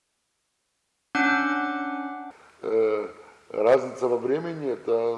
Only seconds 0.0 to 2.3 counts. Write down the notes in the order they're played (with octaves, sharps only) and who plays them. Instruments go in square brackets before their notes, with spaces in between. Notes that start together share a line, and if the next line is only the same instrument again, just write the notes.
[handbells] C#4 D4 F#5 D6 F#6 C#7